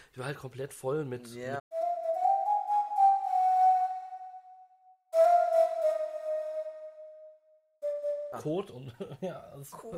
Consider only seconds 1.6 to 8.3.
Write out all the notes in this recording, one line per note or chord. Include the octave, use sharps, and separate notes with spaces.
E5
F5
E5
F#5
G5
G#5
G#5
G5
F#5
E5
F5
E5
D#5
D#5
D5
D5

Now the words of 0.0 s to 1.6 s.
ich war halt komplett voll mit, Ja.